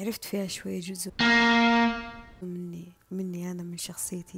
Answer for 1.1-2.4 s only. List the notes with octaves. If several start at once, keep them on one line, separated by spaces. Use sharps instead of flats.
A#3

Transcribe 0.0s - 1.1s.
عرفت فيها شوية جزء